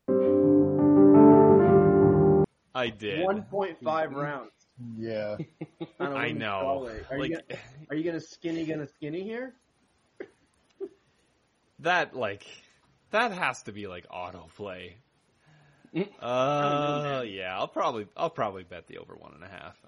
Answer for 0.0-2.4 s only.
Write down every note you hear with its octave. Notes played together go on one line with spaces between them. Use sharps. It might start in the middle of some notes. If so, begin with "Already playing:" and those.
G3 C4
G2
D3
G2
G3 D4
G2 G3 G4
D3 A3 A4
G2 G3 G4
G3 G4
F4
D#2 G3 G4
D3
D#2
G3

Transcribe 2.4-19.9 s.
I did. One point five rounds. Yeah. I, a I women's know. strawweight. Are you Like gonna, are you gonna skinny gonna skinny here? that, like that has to be like autoplay. Uh, yeah, I'll probably I'll probably bet the over one and a half.